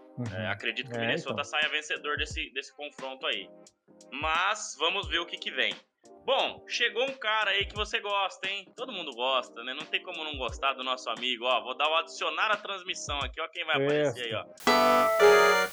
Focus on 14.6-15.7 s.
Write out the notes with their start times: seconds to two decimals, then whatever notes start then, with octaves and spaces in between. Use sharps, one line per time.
14.67 G2 B3 A4 E5 D6
15.20 F#3 G#4 A#4 D5 F#6 C7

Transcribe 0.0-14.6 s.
Uhum. É, acredito que o é, Minnesota então. saia vencedor desse, desse confronto aí. Mas vamos ver o que, que vem. Bom, chegou um cara aí que você gosta, hein? Todo mundo gosta, né? Não tem como não gostar do nosso amigo, ó. Vou dar o adicionar a transmissão aqui, ó. Quem vai aparecer aí, ó.